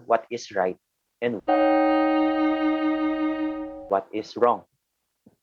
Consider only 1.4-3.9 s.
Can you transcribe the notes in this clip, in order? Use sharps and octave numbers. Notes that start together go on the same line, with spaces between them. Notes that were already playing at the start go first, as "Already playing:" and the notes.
D#4 C#5 F#5 G5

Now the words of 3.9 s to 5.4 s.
what is wrong.